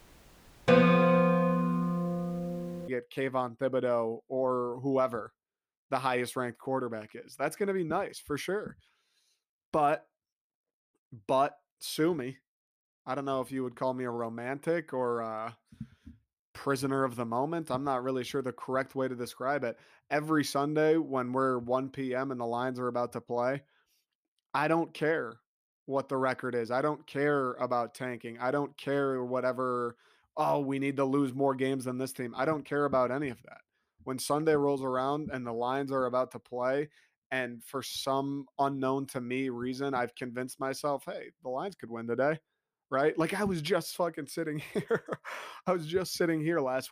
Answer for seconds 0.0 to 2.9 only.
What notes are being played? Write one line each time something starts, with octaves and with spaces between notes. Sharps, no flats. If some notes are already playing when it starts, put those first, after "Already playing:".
F3 B3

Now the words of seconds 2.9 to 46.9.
get Kayvon Thibodeaux or whoever the highest ranked quarterback is. That's going to be nice for sure. But, but sue me. I don't know if you would call me a romantic or a prisoner of the moment. I'm not really sure the correct way to describe it. Every Sunday when we're 1 p.m. and the Lions are about to play, I don't care what the record is. I don't care about tanking. I don't care whatever, oh, we need to lose more games than this team. I don't care about any of that when Sunday rolls around and the Lions are about to play, and for some unknown to me reason, I've convinced myself, hey, the Lions could win today. Right. Like I was just fucking sitting here. I was just sitting here last